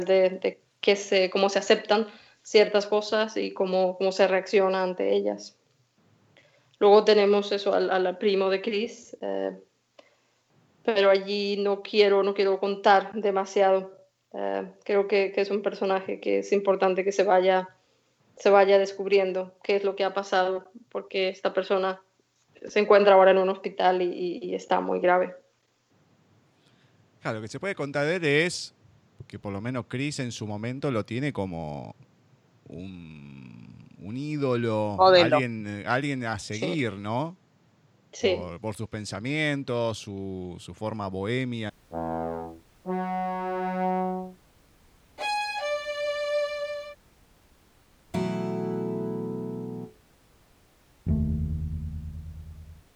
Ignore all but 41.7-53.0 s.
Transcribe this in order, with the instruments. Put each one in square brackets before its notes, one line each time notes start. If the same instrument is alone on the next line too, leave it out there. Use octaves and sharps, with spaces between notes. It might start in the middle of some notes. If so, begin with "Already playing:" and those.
[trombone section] E2
F#3
[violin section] G#5
D5
[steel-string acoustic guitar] B2 E3 F#3 A3 E4
[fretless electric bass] F1 D#2 A3